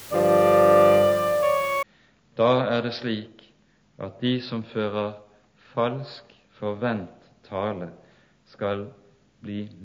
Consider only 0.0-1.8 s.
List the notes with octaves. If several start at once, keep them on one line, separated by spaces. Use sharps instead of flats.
G2 D3 F3 D5
C#5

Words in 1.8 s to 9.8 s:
Da er det slik at de som fører falsk, forvent tale, skal bli